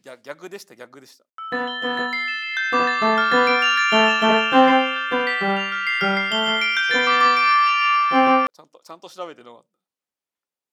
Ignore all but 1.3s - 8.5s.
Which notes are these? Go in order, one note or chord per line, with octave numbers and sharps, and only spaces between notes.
E6
B3 A6
G7
B3 G7
A6
C7
E7
E7
G6
B3 D6
A6
A3 D6
F6
B3 A6
D7
F7
A6
A3 G7
E7
A3 G7
A6
C4 G6
C7
C7
G6
B3 G6
B6
G3 B6
F7
F6
C7
G3 F6
C7
A3 G7
G7
D7
G6
B3 A6
D6
D6
D7
G6
F7
F7
F7
C4 G7
G6